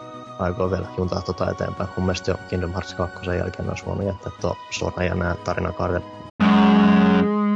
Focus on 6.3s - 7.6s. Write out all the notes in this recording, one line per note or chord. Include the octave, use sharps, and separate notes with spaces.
F#2 G#3